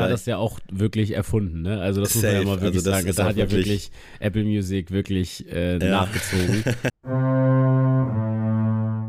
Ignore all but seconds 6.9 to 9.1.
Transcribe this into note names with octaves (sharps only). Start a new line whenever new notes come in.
C3
A2